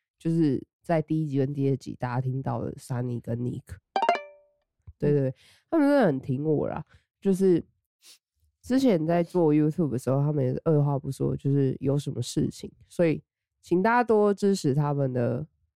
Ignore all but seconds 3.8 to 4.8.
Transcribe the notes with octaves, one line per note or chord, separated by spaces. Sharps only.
G5
A#5
F5
D5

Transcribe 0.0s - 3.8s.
就是在第一集跟第二集大家听到的 Sunny 跟 Nick，